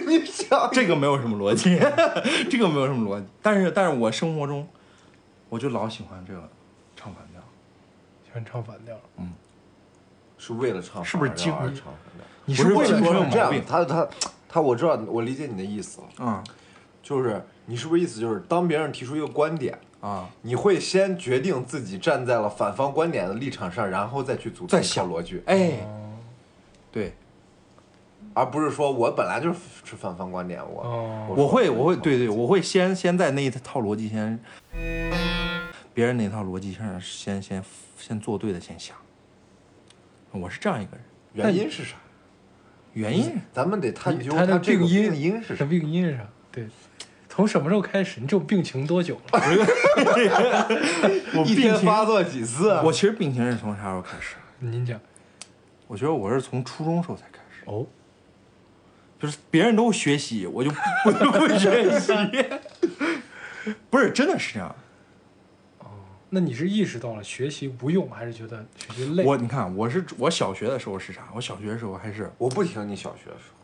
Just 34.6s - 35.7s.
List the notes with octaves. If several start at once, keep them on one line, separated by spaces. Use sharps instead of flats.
D#1 E3 B4 D#6
F3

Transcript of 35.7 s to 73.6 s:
别人那套逻辑上先先先做对的先想。我是这样一个人，原因是啥？原因咱们得探究他的病因病因是他啥。病因是啥？对，从什么时候开始？你这种病情多久了？我 一天发作几次？啊我其实病情是从啥时候开始？您讲我觉得我是从初中时候才开始，哦，就是别人都学习，我就不我就 不学习。不是，真的是这样。那你是意识到了学习无用，还是觉得学习累？我你看，我是我小学的时候是啥？我小学的时候还是我不听你小学的时候，